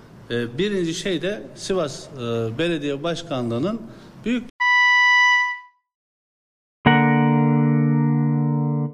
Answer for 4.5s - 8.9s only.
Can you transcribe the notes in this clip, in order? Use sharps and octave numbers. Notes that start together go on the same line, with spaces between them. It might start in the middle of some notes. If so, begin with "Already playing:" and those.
B5
D3 A#3 A#4 F#5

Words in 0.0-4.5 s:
e, birinci şey de Sivas e, Belediye Başkanlığı'nın Büyük